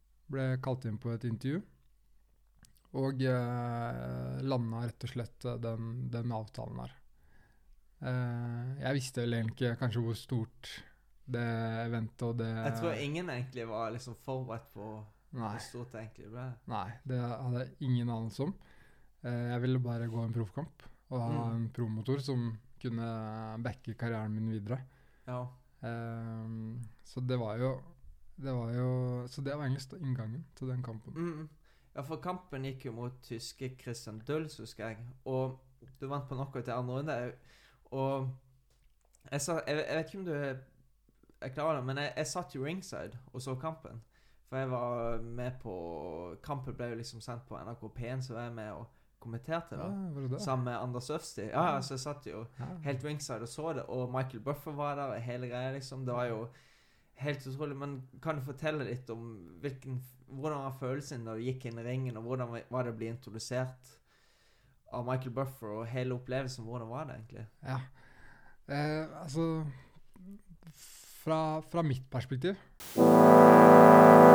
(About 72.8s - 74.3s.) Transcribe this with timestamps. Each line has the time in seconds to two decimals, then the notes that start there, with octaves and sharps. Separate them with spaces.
72.96 A2 E3 G3 B3